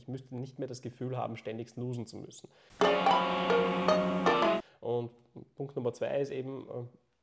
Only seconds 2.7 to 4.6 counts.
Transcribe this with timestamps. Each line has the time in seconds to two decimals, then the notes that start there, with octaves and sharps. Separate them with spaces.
2.81 F#2 F3 C#4 G#4 D5
3.06 G5 B5
3.50 A#4
3.88 D#5
4.26 F2 F4 A4 A#4 D5
4.42 F#3 G#3 E4